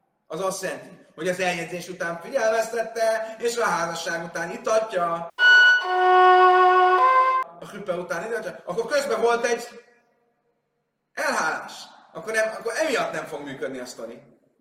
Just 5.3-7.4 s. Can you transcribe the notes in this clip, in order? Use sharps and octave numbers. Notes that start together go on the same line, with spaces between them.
F#6
F#4
C5